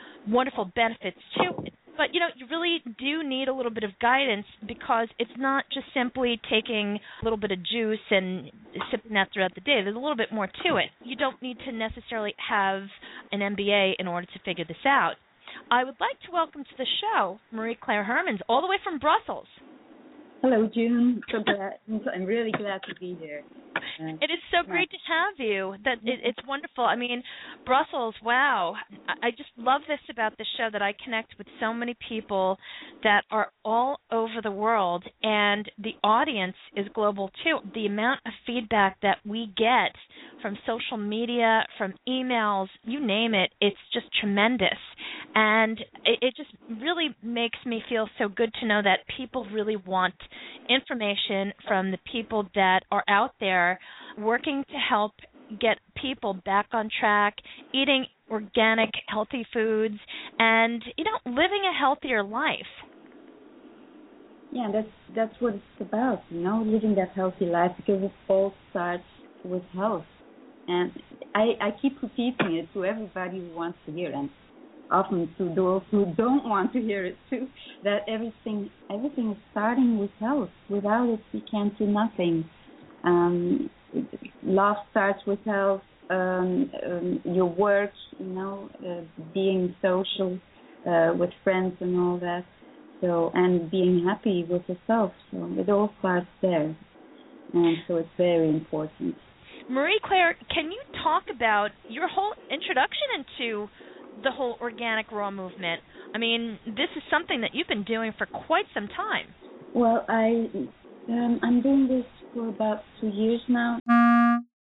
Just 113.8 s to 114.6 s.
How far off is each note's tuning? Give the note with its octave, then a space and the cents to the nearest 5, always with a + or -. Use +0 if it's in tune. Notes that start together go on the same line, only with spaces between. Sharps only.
A#3 +25